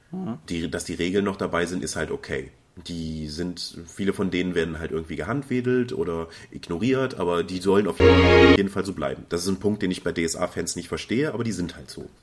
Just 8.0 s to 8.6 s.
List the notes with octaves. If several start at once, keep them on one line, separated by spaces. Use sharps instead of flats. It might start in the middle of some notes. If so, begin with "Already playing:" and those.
Already playing: F2 F3 C#4 G#4 A#4 C#5
D#5